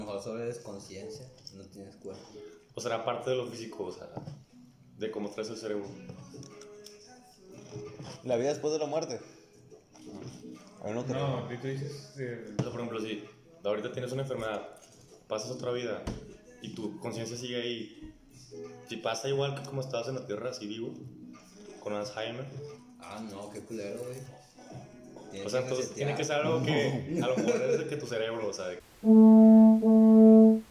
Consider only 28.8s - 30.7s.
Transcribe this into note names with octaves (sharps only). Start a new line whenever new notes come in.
A3
A3